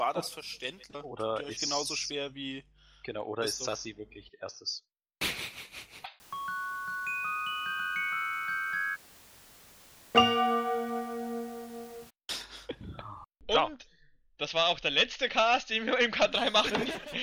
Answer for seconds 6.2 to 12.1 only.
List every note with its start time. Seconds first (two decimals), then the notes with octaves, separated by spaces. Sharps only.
6.32 C#6
6.48 F#6
6.88 F#6
7.07 D#7
7.24 D#6
7.46 F#7
7.66 G6
7.79 F#6
7.96 C#7
8.12 E6
8.48 G6
8.73 G#6
10.15 A#3 F#5 D6 F7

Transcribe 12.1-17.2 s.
Und Ja. das war auch der letzte Cast, den wir im K3 machen.